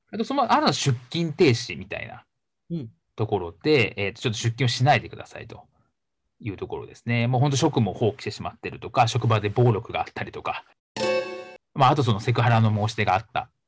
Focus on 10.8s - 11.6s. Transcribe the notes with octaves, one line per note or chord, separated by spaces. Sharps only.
F#4 C5 C#5 A5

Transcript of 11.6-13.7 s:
まあ、あとそのセクハラの申し出があった